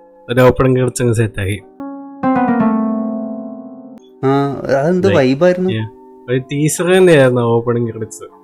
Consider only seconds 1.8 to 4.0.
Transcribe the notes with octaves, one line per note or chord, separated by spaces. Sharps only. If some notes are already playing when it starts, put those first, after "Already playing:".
Already playing: C#4
C4
B3
A#3
A3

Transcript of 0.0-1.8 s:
ഒരു ഓപ്പണിംഗ് ക്രെഡിറ്റ്സ് സെറ്റ് ആയി.